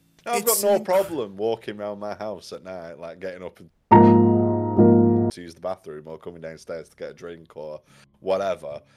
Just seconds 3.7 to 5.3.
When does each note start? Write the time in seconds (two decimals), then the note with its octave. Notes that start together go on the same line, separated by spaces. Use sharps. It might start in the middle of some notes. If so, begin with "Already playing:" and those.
3.91 G#2 F3 A#3 A#5
4.77 G#2 F3 A#3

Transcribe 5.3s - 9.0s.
to use the bathroom or coming downstairs to get a drink or whatever.